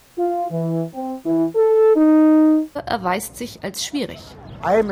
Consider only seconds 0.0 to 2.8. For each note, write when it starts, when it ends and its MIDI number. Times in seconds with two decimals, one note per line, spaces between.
0.18 0.45 65
0.51 0.83 52
0.93 1.15 60
1.25 1.45 52
1.55 1.94 69
1.95 2.60 63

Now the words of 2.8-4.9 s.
erweist sich als schwierig. I'm